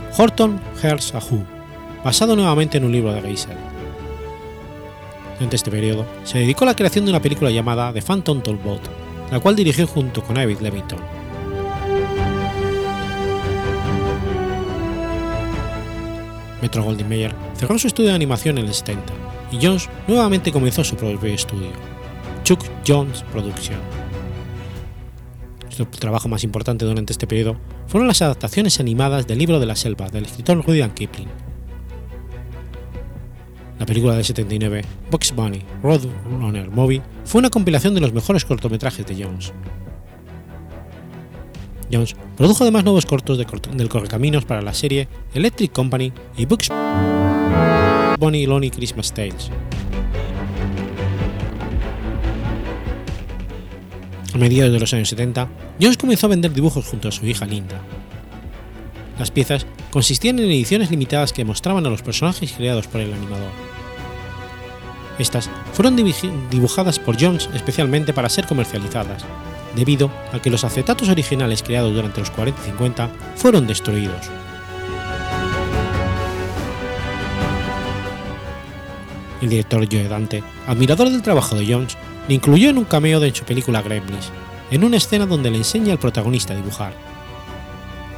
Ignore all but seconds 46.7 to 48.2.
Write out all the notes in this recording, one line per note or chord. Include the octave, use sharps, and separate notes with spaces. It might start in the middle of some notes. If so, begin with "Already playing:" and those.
Already playing: D3 A3 D4
F#2
F#2
E2 C#3 E3 A3 C#4 G#4
F#2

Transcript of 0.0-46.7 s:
Horton Hears a Who, basado nuevamente en un libro de Geisel. Durante este periodo, se dedicó a la creación de una película llamada The Phantom Tollbot, la cual dirigió junto con David Levington. Metro Goldwyn Mayer cerró su estudio de animación en el 70 y Jones nuevamente comenzó su propio estudio, Chuck Jones Production. Su trabajo más importante durante este periodo fueron las adaptaciones animadas del libro de la selva del escritor Rudyard Kipling. La película del 79, Bugs Bunny Roadrunner Movie, fue una compilación de los mejores cortometrajes de Jones. Jones produjo además nuevos cortos de del Correcaminos para la serie Electric Company y Bugs